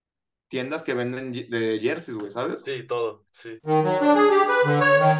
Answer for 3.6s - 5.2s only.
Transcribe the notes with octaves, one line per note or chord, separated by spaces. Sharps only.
D#3
F#3
D4
G#4
G4
B4
D3
C#5
D#3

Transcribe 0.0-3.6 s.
tiendas que venden de jerseys, güey, ¿sabes? Sí, todo, sí.